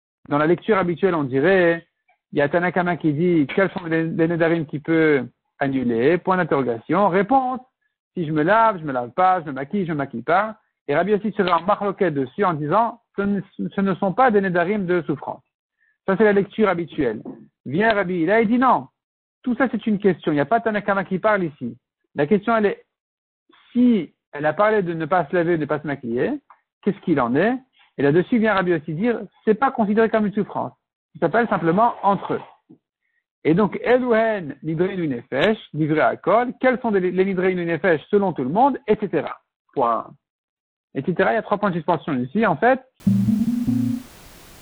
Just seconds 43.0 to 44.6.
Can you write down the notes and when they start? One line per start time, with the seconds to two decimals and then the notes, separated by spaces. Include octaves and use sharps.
43.07 A#2 G3 A3
43.27 G#3 A#3
43.39 A#3
43.47 A3 B3
43.67 A#2 A#3 C4